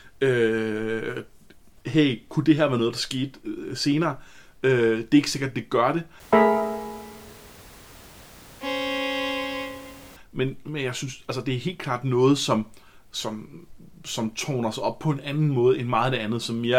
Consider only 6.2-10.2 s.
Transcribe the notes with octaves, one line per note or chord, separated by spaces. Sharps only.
A3 G#4 A#4 E5 A#5 B5
C#4 C5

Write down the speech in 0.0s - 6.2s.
øh, hey, kunne det her være noget, der skete øh, senere? Øh, det er ikke sikkert, det gør det,